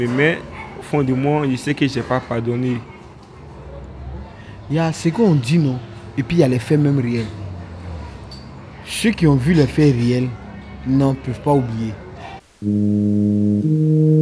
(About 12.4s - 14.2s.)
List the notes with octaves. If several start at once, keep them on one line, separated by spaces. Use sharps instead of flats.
G#2
D#3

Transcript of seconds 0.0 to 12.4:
Mais au fond de moi, il sait que je n'ai pas pardonné. Il y a ce qu'on dit, non? Et puis il y a les faits même réels. Ceux qui ont vu les faits réels n'en peuvent pas oublier.